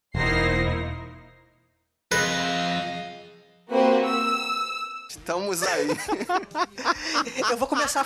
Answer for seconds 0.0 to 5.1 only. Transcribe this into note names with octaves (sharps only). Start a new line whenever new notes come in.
E1 A#3 D#4 E4 C5 A#6 C7
F2 G#4 B4 D#5 F5 A#6
A#3 C4 F#4 G4 B4 C5
E6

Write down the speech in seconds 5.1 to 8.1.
estamos aí. Eu vou começar a